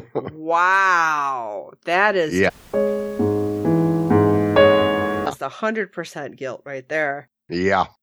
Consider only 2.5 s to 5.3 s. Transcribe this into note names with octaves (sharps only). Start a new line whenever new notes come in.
G#3 C#5
G#2
E3
G#2
G#3 C#5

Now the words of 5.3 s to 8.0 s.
just a hundred percent guilt right there yeah.